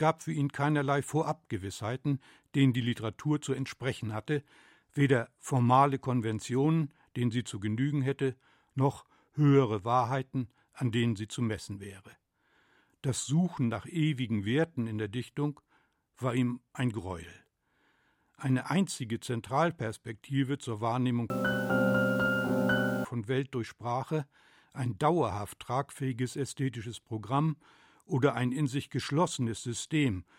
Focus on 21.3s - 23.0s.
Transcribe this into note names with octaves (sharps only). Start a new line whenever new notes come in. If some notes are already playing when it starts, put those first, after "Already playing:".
Already playing: B2 G3 C4 E6
F#6
B2 G3 C4 F6
F6
F6
B2 G3 C4
F#6